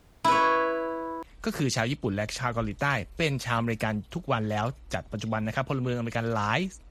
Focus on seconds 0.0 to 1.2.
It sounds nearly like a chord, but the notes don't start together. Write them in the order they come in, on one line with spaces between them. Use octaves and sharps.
E4 B4 C#5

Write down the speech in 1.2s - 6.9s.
ก็คือชาวญี่ปุ่นและชาวเกาหลีใต้ เป็นชาวอเมริกันทุกวันแล้วจัดปัจจุบันนะครับพลเมืองอเมริกันหลาย